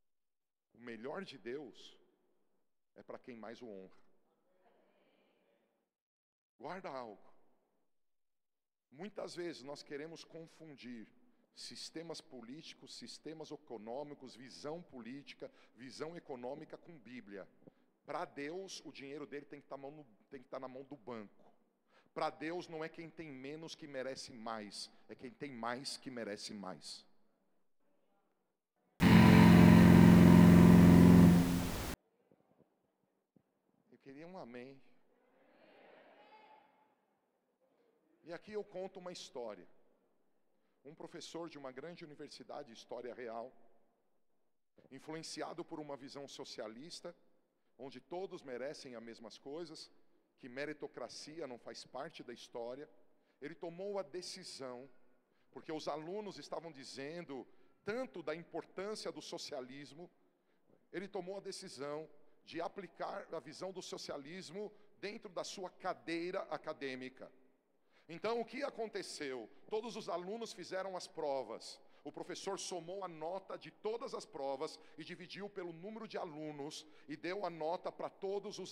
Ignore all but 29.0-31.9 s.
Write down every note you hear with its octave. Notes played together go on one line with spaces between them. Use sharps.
F2 A2